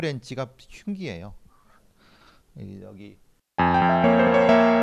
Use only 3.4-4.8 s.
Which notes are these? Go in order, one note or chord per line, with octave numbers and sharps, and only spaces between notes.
F2 G#5
G5
F2
E5
A#3 C#5
C5
A#3
C#5
A#3 E5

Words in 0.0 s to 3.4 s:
렌치가 흉기예요. 여기